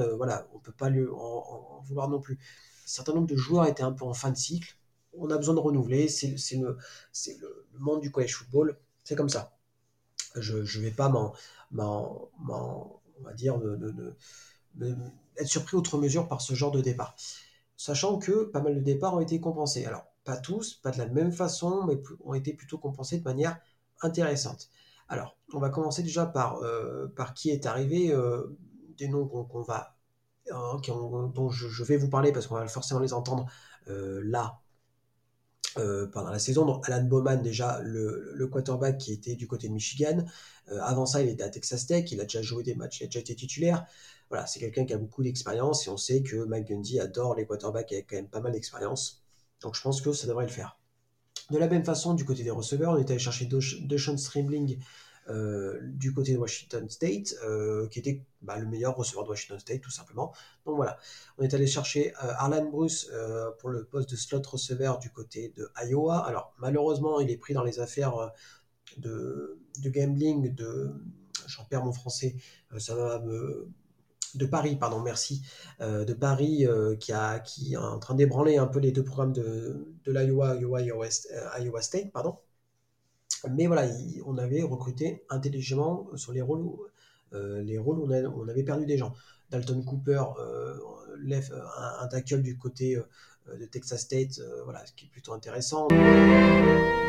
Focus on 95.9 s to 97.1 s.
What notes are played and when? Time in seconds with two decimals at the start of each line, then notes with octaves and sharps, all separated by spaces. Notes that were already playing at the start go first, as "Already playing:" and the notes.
Already playing: E2 E3 G3
96.04 A#4
96.33 C5
96.64 A#4